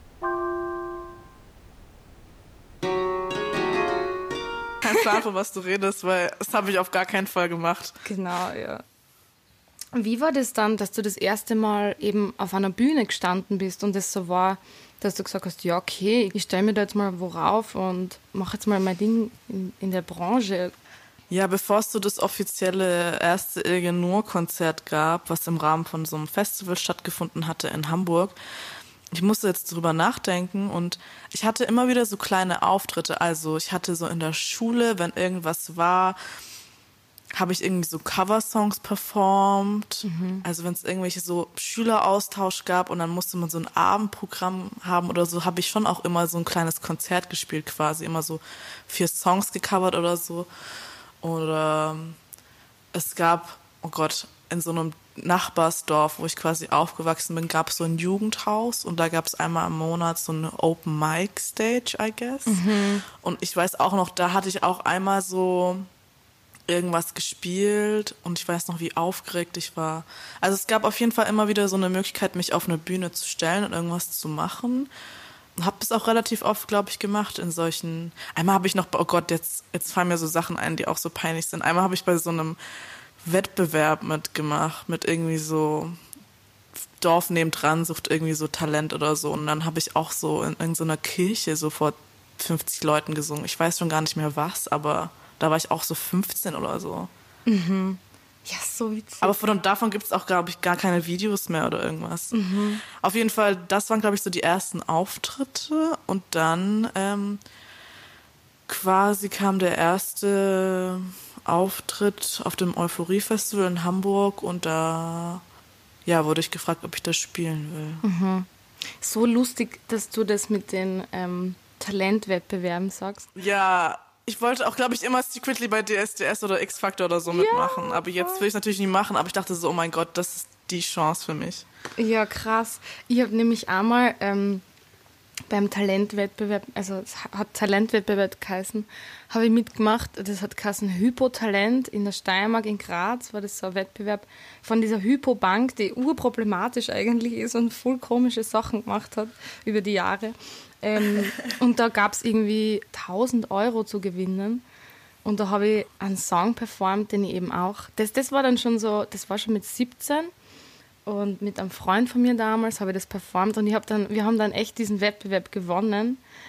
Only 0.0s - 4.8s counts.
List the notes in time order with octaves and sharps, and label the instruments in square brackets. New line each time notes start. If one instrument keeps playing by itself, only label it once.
[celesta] F4 E5 G5 C6 D6 G6
[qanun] F#3 G4
G#3 C#5
F#3 A3 G4 D#5
F4 G#4 D#5
F#4
A#4 A#5 D6